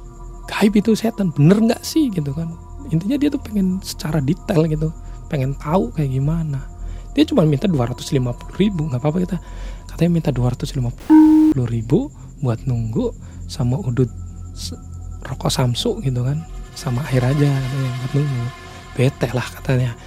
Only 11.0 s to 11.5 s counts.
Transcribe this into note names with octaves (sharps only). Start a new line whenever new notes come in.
D#4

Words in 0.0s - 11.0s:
gaib itu setan. Bener nggak sih? Gitu kan. Intinya dia tuh pengen secara detail gitu. Pengen tahu kayak gimana. Dia cuma minta 250 ribu nggak apa-apa kita. Katanya minta 250